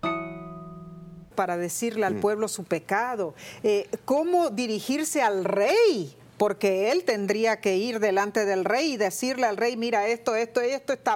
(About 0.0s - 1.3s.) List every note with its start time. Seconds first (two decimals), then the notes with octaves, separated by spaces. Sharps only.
0.03 E3 F#3 E4 A5 D#6 C#7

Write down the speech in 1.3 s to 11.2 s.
para decirle al mm. pueblo su pecado? Eh, ¿Cómo dirigirse al rey? Porque él tendría que ir delante del rey y decirle al rey, mira, esto, esto, esto está